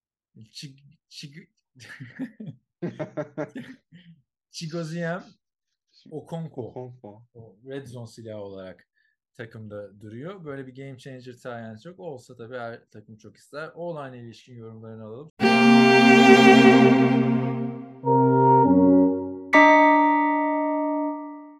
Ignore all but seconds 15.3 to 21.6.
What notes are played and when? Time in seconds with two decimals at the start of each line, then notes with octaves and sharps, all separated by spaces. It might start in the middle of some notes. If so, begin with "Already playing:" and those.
15.42 C3 A#3 G4
18.05 C3 A#4
18.65 F#2 C#4
19.53 D4 D#5 A#5 D6 B6 C#7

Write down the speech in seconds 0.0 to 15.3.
Chig Chig Chigoziem Okonkwo Okonkwo. o red zone silahı olarak takımda duruyor. Böyle bir game changer Tyent yok. Olsa tabii her takım çok ister. O-line ilişkin yorumlarını alalım.